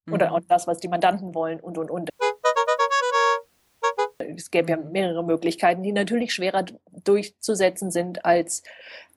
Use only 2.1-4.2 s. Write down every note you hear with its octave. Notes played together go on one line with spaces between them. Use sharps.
G#4 B4
B4 D#5
A#4 C#5
B4 D#5
A#4 C#5
C#5
B4
A#4 C#5
A#4 C#5
G#4 B4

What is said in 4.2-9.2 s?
Es gäbe ja mehrere Möglichkeiten, die natürlich schwerer durchzusetzen sind, als